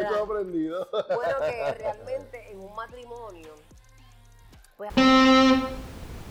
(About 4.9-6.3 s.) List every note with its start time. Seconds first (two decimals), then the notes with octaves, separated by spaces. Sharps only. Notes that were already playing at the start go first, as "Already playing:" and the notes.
4.98 C4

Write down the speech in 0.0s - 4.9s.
tú has aprendido? Bueno, que realmente en un matrimonio, pues